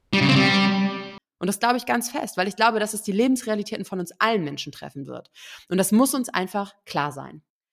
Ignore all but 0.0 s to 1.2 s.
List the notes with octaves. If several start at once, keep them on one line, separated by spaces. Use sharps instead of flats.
G3
C#3
C4
G3